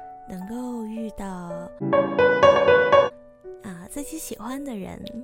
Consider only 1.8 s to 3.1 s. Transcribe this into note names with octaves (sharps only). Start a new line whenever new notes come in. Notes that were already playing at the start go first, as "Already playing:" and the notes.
Already playing: C#3 E3 G3 B3
C#5
B4
C#5
C#5
B4
C#5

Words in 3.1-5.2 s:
啊自己喜欢的人，